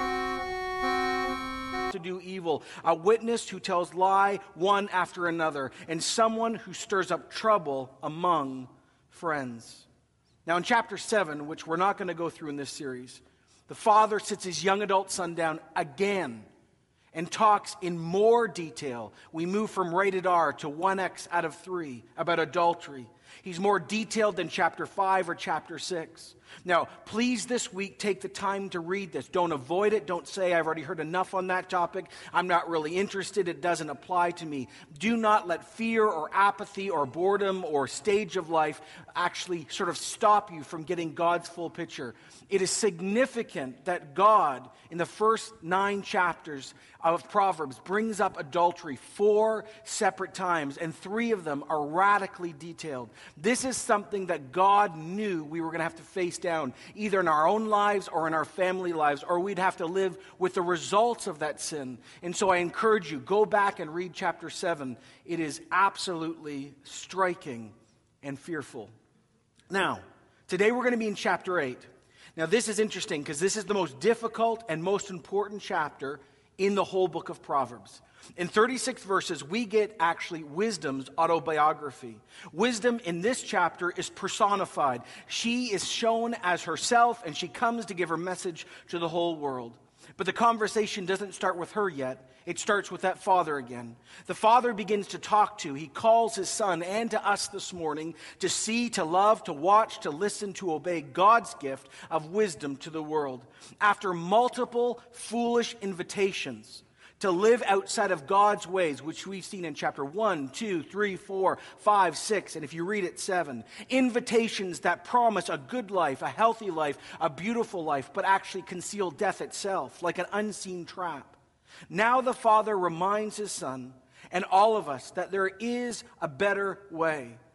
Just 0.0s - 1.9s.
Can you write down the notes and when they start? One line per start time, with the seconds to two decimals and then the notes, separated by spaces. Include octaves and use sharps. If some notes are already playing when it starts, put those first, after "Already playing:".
Already playing: C4 F#4 C#6
0.38 F#4
0.82 C4
1.27 C4
1.72 F#4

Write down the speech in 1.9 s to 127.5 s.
to do evil, a witness who tells lie one after another, and someone who stirs up trouble among friends. Now, in chapter 7, which we're not going to go through in this series, the father sits his young adult son down again and talks in more detail. We move from rated R to 1X out of 3 about adultery. He's more detailed than chapter 5 or chapter 6. Now, please this week take the time to read this. Don't avoid it. Don't say, I've already heard enough on that topic. I'm not really interested. It doesn't apply to me. Do not let fear or apathy or boredom or stage of life actually sort of stop you from getting God's full picture. It is significant that God, in the first nine chapters of Proverbs, brings up adultery four separate times, and three of them are radically detailed. This is something that God knew we were going to have to face down, either in our own lives or in our family lives, or we'd have to live with the results of that sin. And so I encourage you, go back and read chapter 7. It is absolutely striking and fearful. Now, today we're going to be in chapter 8. Now, this is interesting because this is the most difficult and most important chapter in the whole book of Proverbs. In 36 verses, we get actually wisdom's autobiography. Wisdom in this chapter is personified. She is shown as herself, and she comes to give her message to the whole world. But the conversation doesn't start with her yet. It starts with that father again. The father begins to talk to, he calls his son and to us this morning to see, to love, to watch, to listen, to obey God's gift of wisdom to the world. After multiple foolish invitations, to live outside of God's ways, which we've seen in chapter 1, 2, 3, 4, 5, 6, and if you read it, 7. Invitations that promise a good life, a healthy life, a beautiful life, but actually conceal death itself, like an unseen trap. Now the Father reminds his Son and all of us that there is a better way.